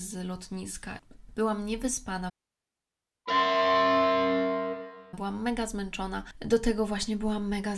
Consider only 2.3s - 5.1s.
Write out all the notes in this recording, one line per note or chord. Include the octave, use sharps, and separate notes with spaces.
A#4 E5 C6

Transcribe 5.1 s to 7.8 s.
byłam mega zmęczona. Do tego właśnie byłam mega